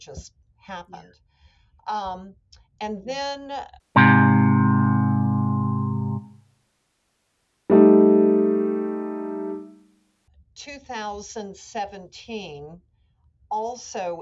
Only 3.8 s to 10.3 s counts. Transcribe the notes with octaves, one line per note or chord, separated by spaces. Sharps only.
G#2 C3
G3 A3 D#4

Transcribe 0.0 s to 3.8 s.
just happened. Yeah. Um, and then